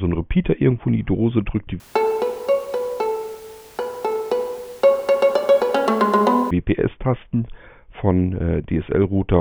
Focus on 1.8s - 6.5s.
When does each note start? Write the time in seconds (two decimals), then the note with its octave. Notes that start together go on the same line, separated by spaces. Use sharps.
1.95 A4
2.22 B4
2.48 C#5
2.74 B4
3.00 A4
3.79 B4
4.04 A4
4.31 B4
4.83 C#5
5.09 C#5
5.22 C#5
5.35 D5
5.49 C#5
5.62 B4
5.74 C#4
5.88 A3
6.01 G#3
6.14 G#3
6.27 B3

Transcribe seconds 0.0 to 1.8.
einen Repeater irgendwo in die Dose, drückt die